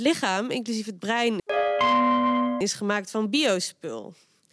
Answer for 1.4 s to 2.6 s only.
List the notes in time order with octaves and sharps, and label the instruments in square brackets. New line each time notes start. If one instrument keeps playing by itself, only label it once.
[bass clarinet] G#4 [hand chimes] D5 F5
[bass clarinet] B3 [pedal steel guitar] C6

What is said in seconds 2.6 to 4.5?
is gemaakt van biospul.